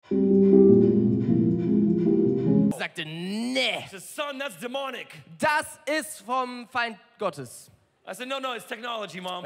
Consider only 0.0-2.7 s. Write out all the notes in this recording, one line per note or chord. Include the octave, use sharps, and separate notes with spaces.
G3 C4
G3
C4 E4 G4
A#2
G#3 C4
C3
F3 A#3 E4
F3
G#3 C4 E4
F3
A#3 E4 G4
C3
E3 G#3 C#4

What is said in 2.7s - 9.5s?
sie sagte, nee, She said, Son, that's demonic. das ist vom Feind Gottes. I said, No, no, it's technology, Und Mom.